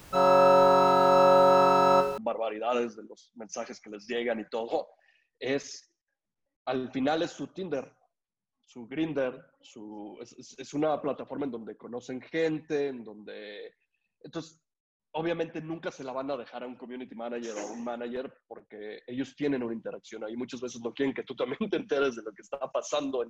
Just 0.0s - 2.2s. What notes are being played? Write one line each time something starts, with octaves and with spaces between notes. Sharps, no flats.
C#3 F#3 E6